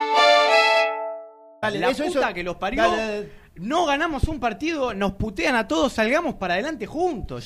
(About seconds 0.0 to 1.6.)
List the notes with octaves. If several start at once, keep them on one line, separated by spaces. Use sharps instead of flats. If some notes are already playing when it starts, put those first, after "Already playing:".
Already playing: D4 A4
D5 F5
E5 G#5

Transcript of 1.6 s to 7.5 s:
Dale, la eso, puta eso. que los parió. Dale, dale. No ganamos un partido, nos putean a todos, salgamos para adelante juntos.